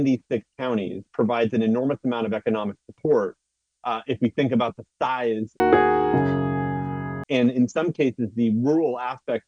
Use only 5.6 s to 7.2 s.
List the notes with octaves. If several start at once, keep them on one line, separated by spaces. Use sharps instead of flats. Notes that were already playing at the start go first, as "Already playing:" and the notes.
Already playing: D#2 D#3 F#4 A#4
G#4
F#2 C#3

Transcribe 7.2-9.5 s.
and in some cases the rural aspects